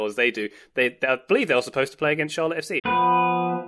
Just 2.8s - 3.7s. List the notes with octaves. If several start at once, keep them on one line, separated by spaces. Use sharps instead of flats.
F3 B3 B4